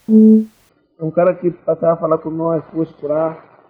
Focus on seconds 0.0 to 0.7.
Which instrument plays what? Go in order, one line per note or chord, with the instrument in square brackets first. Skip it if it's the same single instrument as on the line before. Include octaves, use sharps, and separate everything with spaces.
[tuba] A3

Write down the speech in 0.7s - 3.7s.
Um cara que passava a falar com nós, fosse por lá,